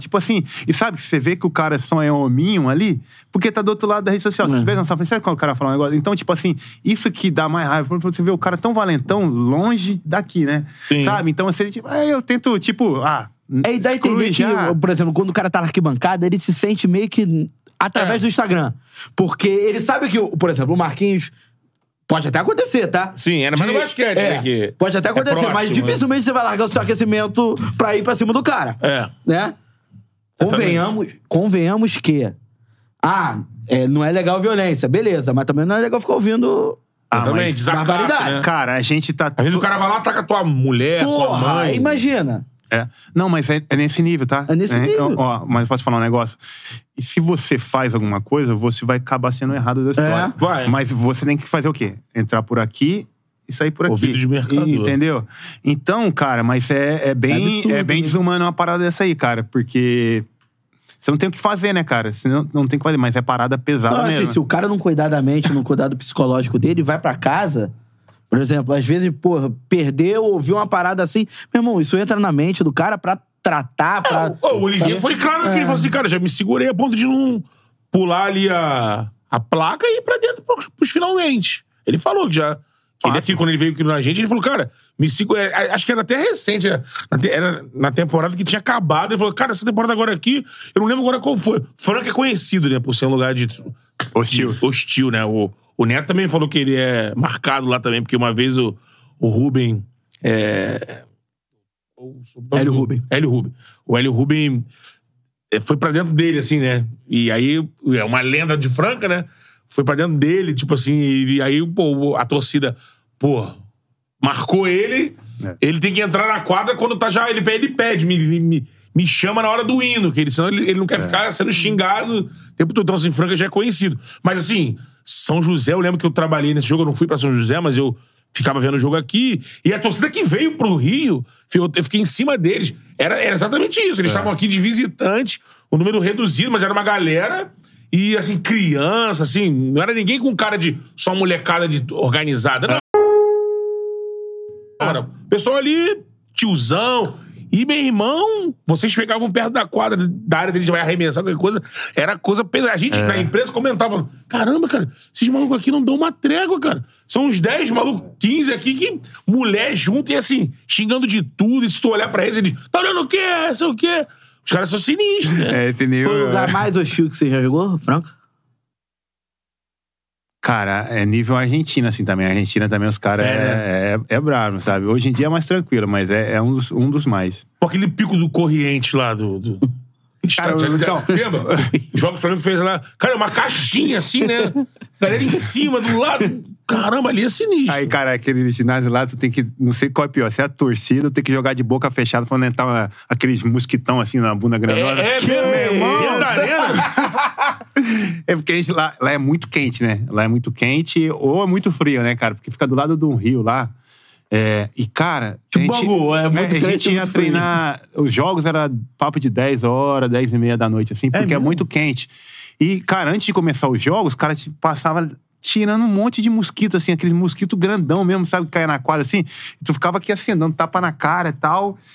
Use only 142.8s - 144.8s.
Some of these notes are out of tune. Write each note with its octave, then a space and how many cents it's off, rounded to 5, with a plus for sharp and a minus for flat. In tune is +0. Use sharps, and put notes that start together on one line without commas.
G#4 +10